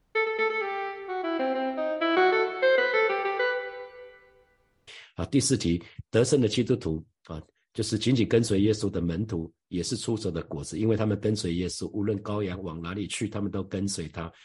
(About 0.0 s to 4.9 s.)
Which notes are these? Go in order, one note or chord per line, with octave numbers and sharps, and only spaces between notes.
A4
A4
A4
A4
G4
F#4
E4
C4
C4
D#4
E4
F#4
A4
C5
B4
A4
G4
G4
B4